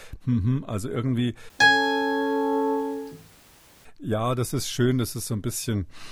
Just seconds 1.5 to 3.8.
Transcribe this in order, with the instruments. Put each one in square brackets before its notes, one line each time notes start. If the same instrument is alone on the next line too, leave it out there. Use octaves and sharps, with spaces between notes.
[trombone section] C#4 A4 [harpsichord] G#5